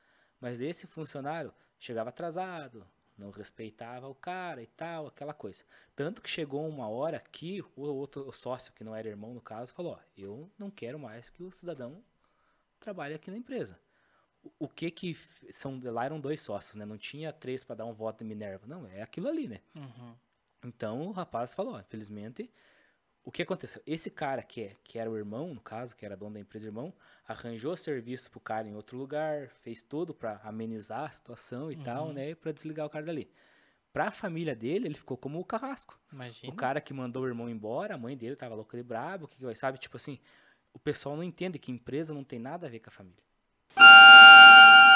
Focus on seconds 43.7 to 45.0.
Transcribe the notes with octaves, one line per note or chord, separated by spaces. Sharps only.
G5 F6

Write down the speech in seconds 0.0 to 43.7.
Mas esse funcionário chegava atrasado, não respeitava o cara e tal, aquela coisa. Tanto que chegou uma hora que o outro o sócio, que não era irmão no caso, falou: ó, eu não quero mais que o cidadão trabalhe aqui na empresa. O, o que que são lá eram dois sócios, né? Não tinha três para dar um voto de Minerva. Não, é aquilo ali, né? Uhum. Então o rapaz falou, infelizmente, o que aconteceu? Esse cara que, é, que era o irmão, no caso, que era dono da empresa irmão, arranjou serviço pro cara em outro lugar, fez tudo para amenizar a situação e uhum. tal, né, para desligar o cara dali. Pra família dele, ele ficou como o carrasco. Imagina. O cara que mandou o irmão embora, a mãe dele tava louca de brabo, que vai, sabe? Tipo assim, o pessoal não entende que empresa não tem nada a ver com a família.